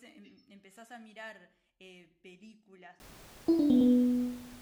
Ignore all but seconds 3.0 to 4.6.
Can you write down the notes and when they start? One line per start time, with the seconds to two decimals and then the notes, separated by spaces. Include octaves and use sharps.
3.48 E4
3.59 D4
3.70 B3
3.81 B3